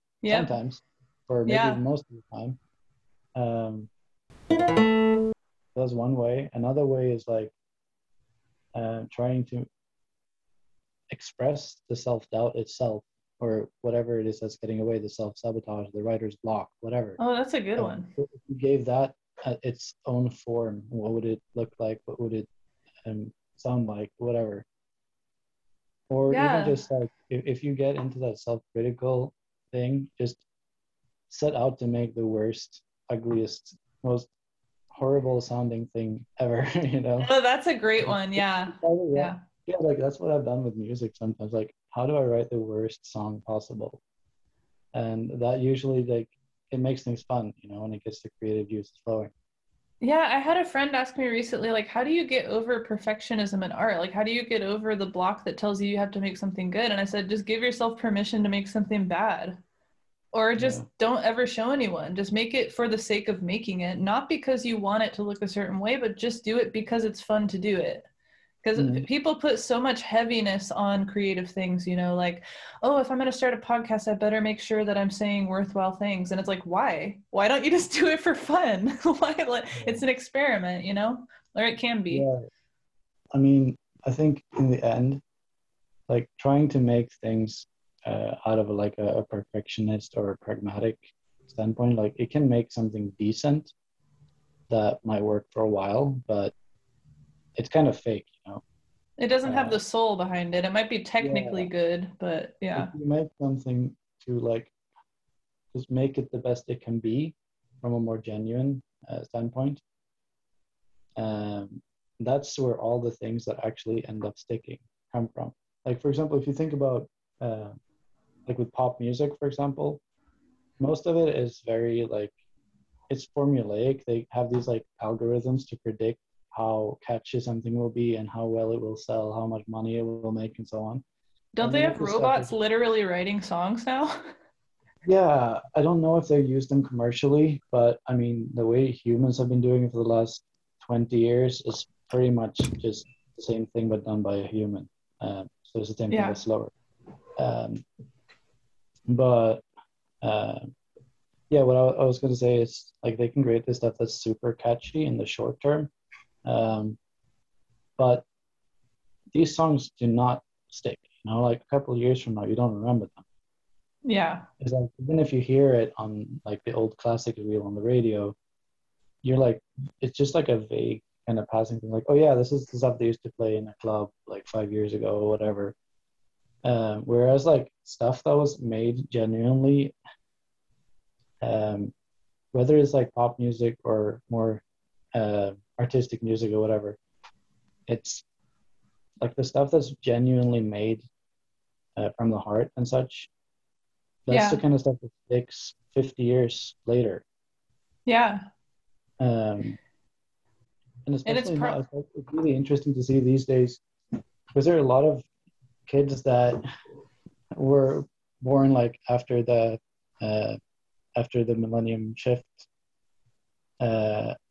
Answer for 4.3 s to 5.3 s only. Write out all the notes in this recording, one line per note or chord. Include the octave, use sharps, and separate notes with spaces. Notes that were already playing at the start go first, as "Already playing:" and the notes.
E4
F4
E3
A3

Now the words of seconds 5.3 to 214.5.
that's one way. Another way is like uh, trying to express the self doubt itself, or whatever it is that's getting away, the self sabotage, the writer's block, whatever. oh that's a good Um, one If you gave that uh, its own form, what would it look like? What would it um, sound like? Whatever. Or Yeah. even just like if, if you get into that self critical thing, just set out to make the worst, ugliest, most horrible sounding thing ever, you know? Oh, that's a great one. Yeah. Oh, Yeah. yeah, like that's what I've done with music sometimes. Like, how do I write the worst song possible? And that usually like it makes things fun, you know, when it gets the creative juices flowing. Yeah, I had a friend ask me recently, like, how do you get over perfectionism in art? Like, how do you get over the block that tells you you have to make something good? And I said, just give yourself permission to make something bad. Or just Yeah. don't ever show anyone. Just make it for the sake of making it, not because you want it to look a certain way, but just do it because it's fun to do it. Because Mhm. people put so much heaviness on creative things, you know, like, oh, if I'm going to start a podcast, I better make sure that I'm saying worthwhile things. And it's like, why? Why don't you just do it for fun? why? It's an experiment, you know, or it can be. Yeah. I mean, I think in the end, like trying to make things uh, out of like a, a perfectionist or a pragmatic standpoint, like it can make something decent that might work for a while, but it's kind of fake, you know. It doesn't have Uh, the soul behind it. It might be technically Yeah. good, but yeah. If you make something to like just make it the best it can be from a more genuine uh, standpoint, um, that's where all the things that actually end up sticking come from. Like for example, if you think about uh, like with pop music, for example, most of it is very like it's formulaic. They have these like algorithms to predict how catchy something will be and how well it will sell, how much money it will make, and so on. Don't and they have with the stuff robots that- literally writing songs now? Yeah, I don't know if they use them commercially, but I mean, the way humans have been doing it for the last 20 years is pretty much just the same thing but done by a human. Um, so it's the same Yeah. thing but slower. Um, but uh, yeah, what I, I was going to say is like they can create this stuff that's super catchy in the short term, um, but these songs do not stick. You know, like a couple of years from now, you don't remember them. yeah. It's like even if you hear it on like the old classic reel on the radio, you're like it's just like a vague kind of passing thing. Like, oh yeah, this is the stuff they used to play in a club like five years ago or whatever. Um, whereas like stuff that was made genuinely, um, whether it's like pop music or more uh, artistic music or whatever, it's like the stuff that's genuinely made uh, from the heart and such. That's Yeah. the kind of stuff that sticks 50 years later. Yeah. Um, and And it's especially now, it's really interesting to see these days because there are a lot of kids that were born like after the uh, after the millennium shift, uh,